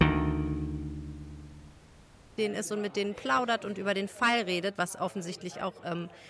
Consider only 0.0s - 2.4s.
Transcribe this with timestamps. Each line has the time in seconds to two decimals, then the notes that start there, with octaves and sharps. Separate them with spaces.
0.01 D2 D#3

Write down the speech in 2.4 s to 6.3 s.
denen ist und mit denen plaudert und über den Fall redet, was offensichtlich auch ähm,